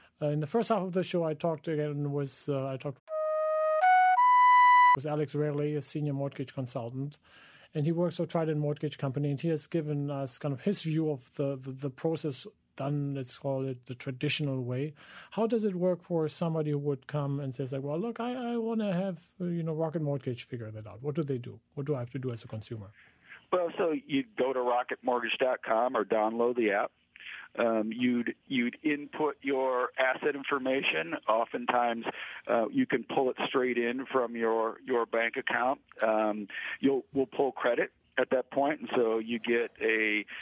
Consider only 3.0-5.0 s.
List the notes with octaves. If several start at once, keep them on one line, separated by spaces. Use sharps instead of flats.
D#5
F#5
B5